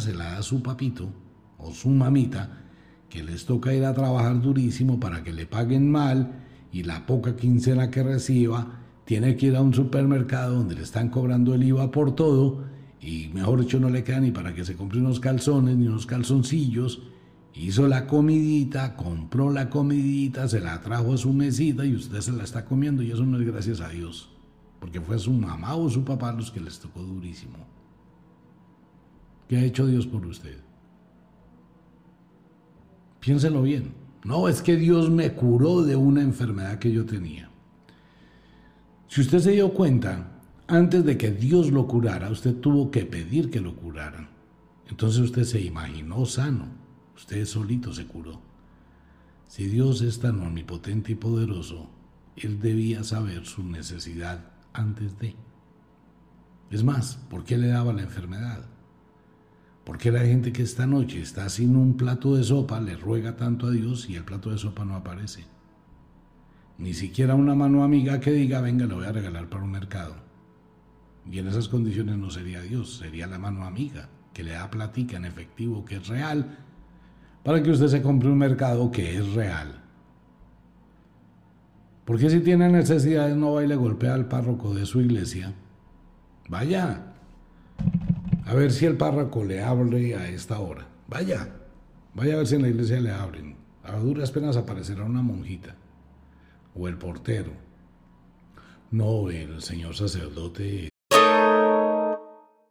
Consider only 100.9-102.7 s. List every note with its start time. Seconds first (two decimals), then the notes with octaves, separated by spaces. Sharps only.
101.11 A3 D#4 A#4 C#5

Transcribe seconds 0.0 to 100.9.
se la da su papito o su mamita, que les toca ir a trabajar durísimo para que le paguen mal y la poca quincena que reciba tiene que ir a un supermercado donde le están cobrando el IVA por todo y mejor dicho no le queda ni para que se compre unos calzones ni unos calzoncillos hizo la comidita, compró la comidita, se la trajo a su mesita y usted se la está comiendo y eso no es gracias a Dios, porque fue su mamá o su papá los que les tocó durísimo. ¿Qué ha hecho Dios por usted? Piénselo bien. No, es que Dios me curó de una enfermedad que yo tenía. Si usted se dio cuenta, antes de que Dios lo curara, usted tuvo que pedir que lo curaran. Entonces usted se imaginó sano Usted solito se curó. Si Dios es tan omnipotente y poderoso, Él debía saber su necesidad antes de. Es más, ¿por qué le daba la enfermedad? ¿Por qué la gente que esta noche está sin un plato de sopa le ruega tanto a Dios y el plato de sopa no aparece? Ni siquiera una mano amiga que diga, venga, lo voy a regalar para un mercado. Y en esas condiciones no sería Dios, sería la mano amiga, que le da platica en efectivo, que es real, para que usted se compre un mercado que es real. Porque si tiene necesidades no va y le golpea al párroco de su iglesia. Vaya. A ver si el párroco le abre a esta hora. Vaya. Vaya a ver si en la iglesia le abren. A duras penas aparecerá una monjita. O el portero. No, el señor sacerdote